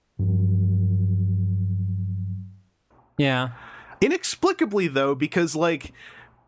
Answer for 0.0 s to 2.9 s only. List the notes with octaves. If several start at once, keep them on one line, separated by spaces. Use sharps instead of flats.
G2 F3 F#3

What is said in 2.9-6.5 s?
Yeah. inexplicably though because like